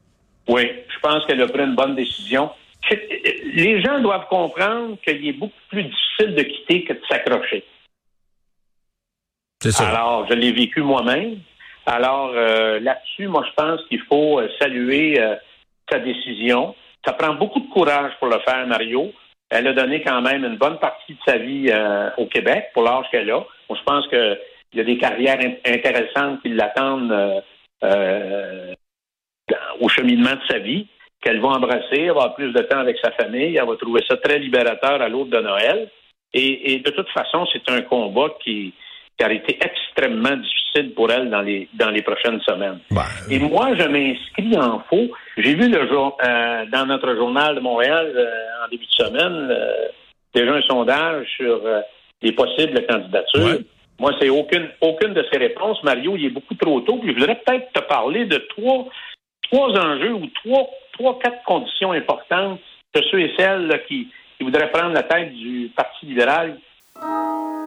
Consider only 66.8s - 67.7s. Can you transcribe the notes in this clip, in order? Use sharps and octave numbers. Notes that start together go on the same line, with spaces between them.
E5
D#4
G#4
B4